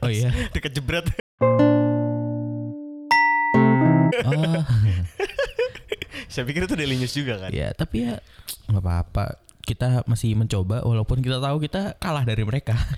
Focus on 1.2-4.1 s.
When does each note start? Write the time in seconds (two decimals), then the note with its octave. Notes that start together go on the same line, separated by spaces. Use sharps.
1.41 A#2 C5
1.59 D4
3.11 A#5 B6
3.54 C3 A3
3.81 E3 D#4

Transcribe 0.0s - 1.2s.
Oh, iya? Deket jebret.